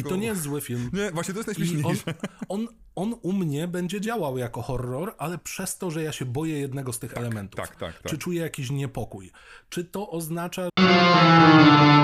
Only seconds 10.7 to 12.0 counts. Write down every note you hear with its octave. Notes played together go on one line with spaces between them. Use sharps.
F#3
F3
E3
D#3
D3
D3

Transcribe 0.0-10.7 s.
I to nie jest zły film. Nie, właśnie to jest najśmieszniejsze. On, on, on, u mnie będzie działał jako horror, ale przez to, że ja się boję jednego z tych tak, elementów. Tak, tak, tak. Czy czuję jakiś niepokój? Czy to oznacza,